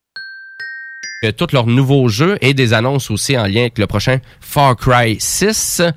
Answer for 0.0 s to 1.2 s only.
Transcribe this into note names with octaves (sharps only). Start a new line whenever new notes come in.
G6
G6 A#6
A6 C7